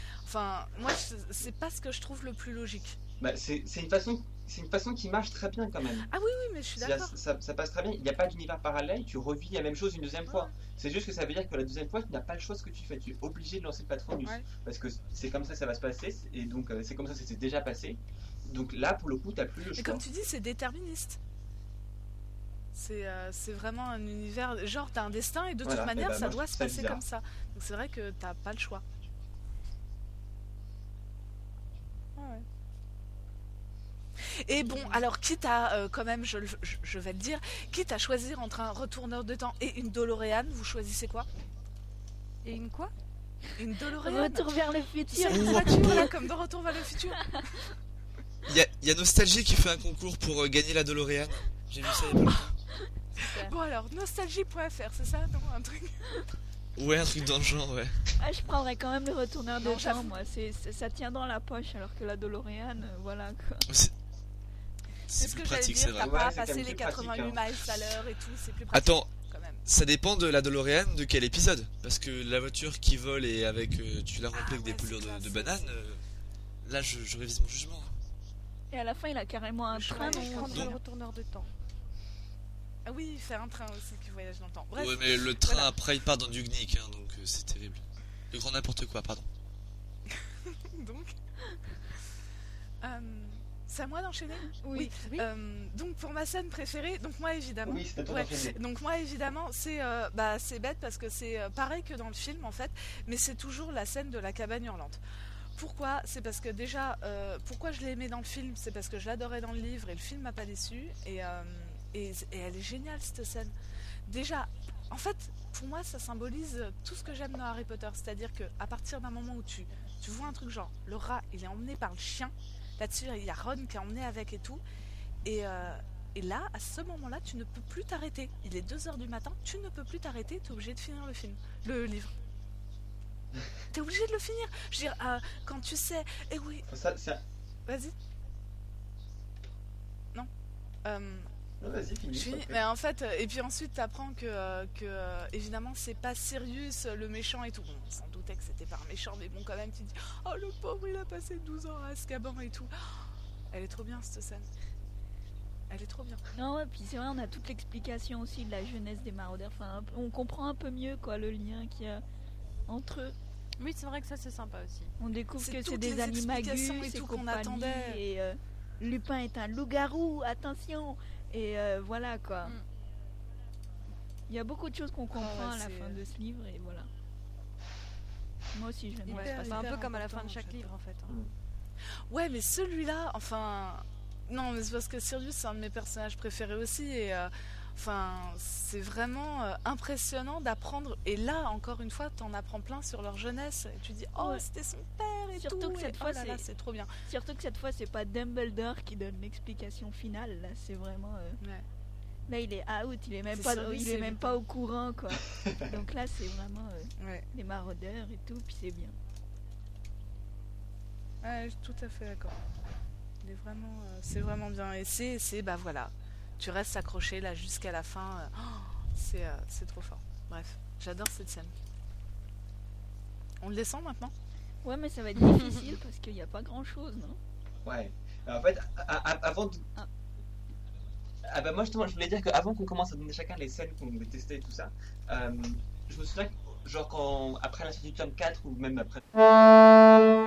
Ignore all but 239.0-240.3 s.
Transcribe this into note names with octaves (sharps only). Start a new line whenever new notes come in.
A3